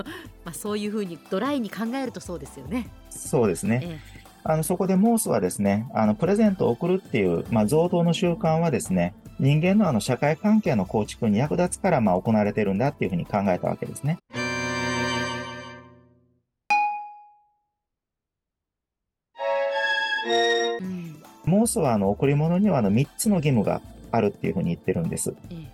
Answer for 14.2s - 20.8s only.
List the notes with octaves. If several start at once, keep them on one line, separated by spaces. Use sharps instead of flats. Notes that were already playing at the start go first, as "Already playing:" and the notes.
F2 B2 C5 D5 A#5 G6
G#5
C#5 E5 G#5 A#5
A5 G#6
A#3 F4 A#6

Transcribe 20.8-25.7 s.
うん、モースはあの、贈り物にはあの、3つの義務があるっていうふうに言ってるんです。